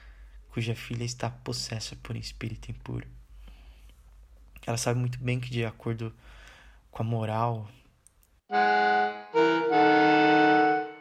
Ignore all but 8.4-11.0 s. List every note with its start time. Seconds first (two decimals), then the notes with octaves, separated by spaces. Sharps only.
8.52 G#3 F#5
9.35 E3 A#4
9.72 D#3 A4 F#5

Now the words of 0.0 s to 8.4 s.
cuja filha está possessa por um espírito impuro. Ela sabe muito bem que, de acordo com a moral,